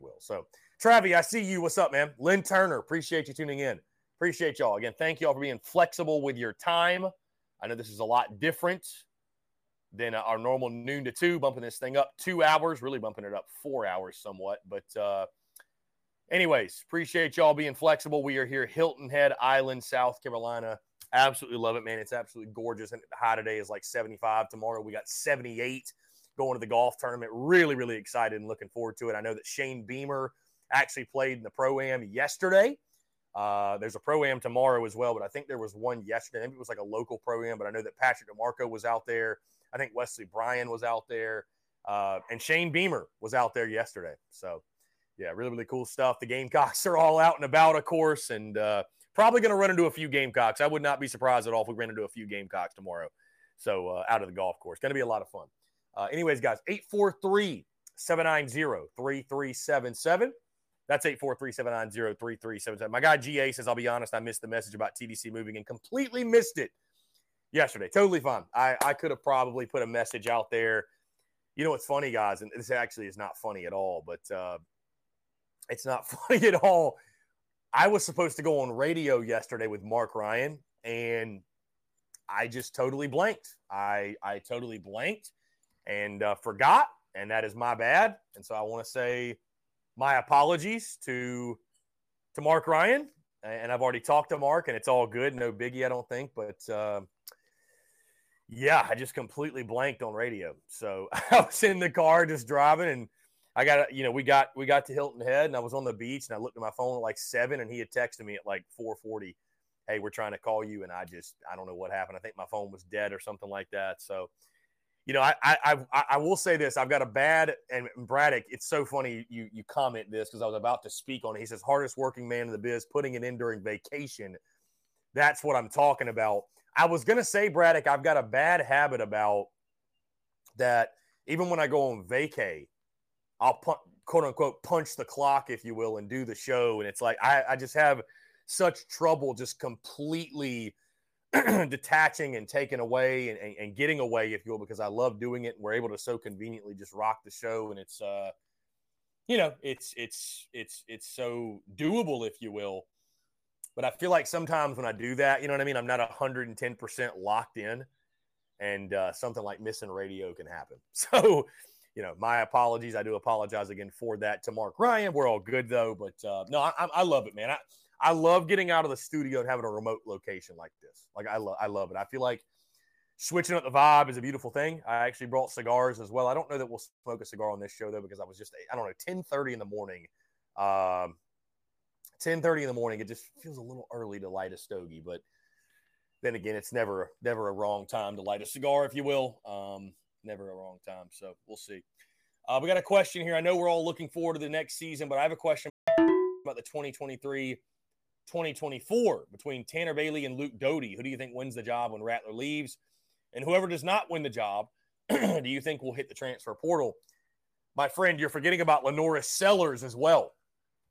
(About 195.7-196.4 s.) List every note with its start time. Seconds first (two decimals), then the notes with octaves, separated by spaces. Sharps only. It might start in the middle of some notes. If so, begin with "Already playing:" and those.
195.87 E5
195.98 E4
196.08 F#4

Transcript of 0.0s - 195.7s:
will. So, Travi, I see you. What's up, man? Lynn Turner, appreciate you tuning in. Appreciate y'all. Again, thank you all for being flexible with your time. I know this is a lot different than our normal noon to two, bumping this thing up two hours, really bumping it up four hours somewhat. But, uh, anyways, appreciate y'all being flexible. We are here, Hilton Head Island, South Carolina. Absolutely love it, man. It's absolutely gorgeous. And the high today is like 75. Tomorrow we got 78 going to the golf tournament. Really, really excited and looking forward to it. I know that Shane Beamer actually played in the pro am yesterday. Uh, there's a pro am tomorrow as well, but I think there was one yesterday. Maybe it was like a local pro am, but I know that Patrick DeMarco was out there. I think Wesley Bryan was out there, uh, and Shane Beamer was out there yesterday. So, yeah, really, really cool stuff. The Gamecocks are all out and about, of course, and uh, probably going to run into a few Gamecocks. I would not be surprised at all if we ran into a few Gamecocks tomorrow. So, uh, out of the golf course, going to be a lot of fun. Uh, anyways, guys, 843 790 3377. That's 843 790 3377. My guy GA says, I'll be honest, I missed the message about TDC moving and completely missed it yesterday. Totally fine. I, I could have probably put a message out there. You know what's funny, guys? And this actually is not funny at all, but uh, it's not funny at all. I was supposed to go on radio yesterday with Mark Ryan, and I just totally blanked. I I totally blanked and uh, forgot, and that is my bad. And so I want to say my apologies to to Mark Ryan. And I've already talked to Mark, and it's all good, no biggie, I don't think. But uh, yeah, I just completely blanked on radio. So I was in the car just driving, and I got you know we got we got to Hilton Head, and I was on the beach, and I looked at my phone at like seven, and he had texted me at like four forty. Hey, we're trying to call you, and I just I don't know what happened. I think my phone was dead or something like that. So you know, I, I I I will say this: I've got a bad and Braddock. It's so funny you you comment this because I was about to speak on it. He says hardest working man in the biz, putting it in during vacation. That's what I'm talking about. I was gonna say Braddock. I've got a bad habit about that. Even when I go on vacay, I'll quote unquote punch the clock, if you will, and do the show. And it's like I, I just have such trouble just completely detaching and taking away and, and, and, getting away, if you will, because I love doing it. And we're able to so conveniently just rock the show. And it's, uh, you know, it's, it's, it's, it's so doable, if you will. But I feel like sometimes when I do that, you know what I mean? I'm not 110% locked in and uh, something like missing radio can happen. So, you know, my apologies. I do apologize again for that to Mark Ryan. We're all good though, but uh, no, I, I love it, man. I, I love getting out of the studio and having a remote location like this. Like I love, I love it. I feel like switching up the vibe is a beautiful thing. I actually brought cigars as well. I don't know that we'll smoke a cigar on this show though because I was just, I don't know, ten thirty in the morning. Um, ten thirty in the morning. It just feels a little early to light a stogie, but then again, it's never, never a wrong time to light a cigar, if you will. Um, never a wrong time. So we'll see. Uh, we got a question here. I know we're all looking forward to the next season, but I have a question